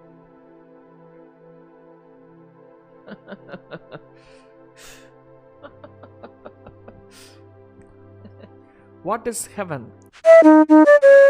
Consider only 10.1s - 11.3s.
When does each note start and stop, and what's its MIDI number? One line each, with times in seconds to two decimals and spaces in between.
10.26 10.40 76
10.44 10.62 63
10.69 10.83 63
10.86 10.96 74
11.02 11.27 73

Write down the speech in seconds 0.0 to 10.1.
what is heaven